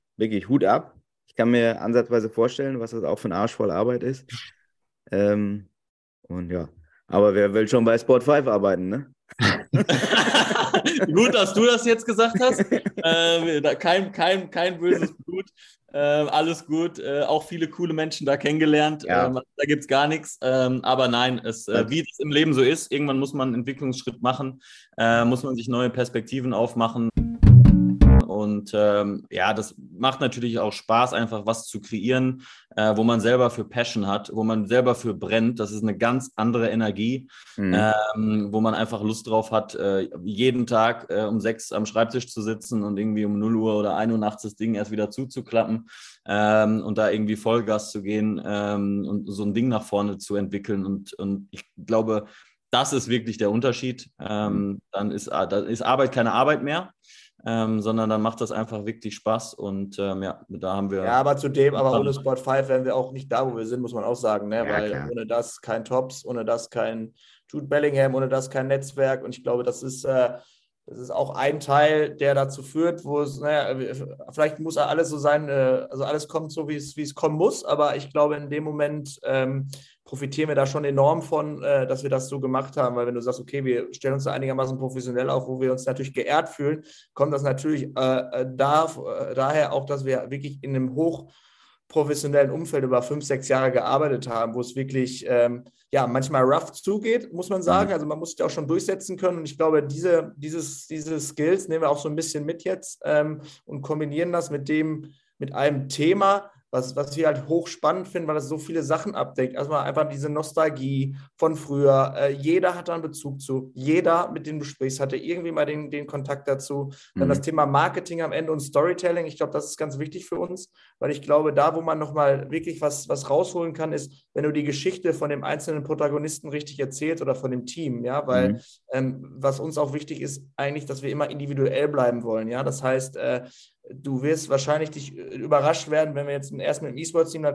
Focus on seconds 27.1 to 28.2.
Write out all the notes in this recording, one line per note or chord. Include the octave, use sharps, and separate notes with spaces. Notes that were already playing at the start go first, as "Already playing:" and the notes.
A#3
G2 B2
F#3 D4
C2 A2